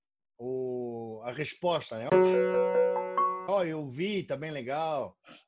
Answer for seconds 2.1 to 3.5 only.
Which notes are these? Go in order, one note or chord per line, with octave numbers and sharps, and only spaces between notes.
F#3 G#4
B4
B4
B4
A5
C#6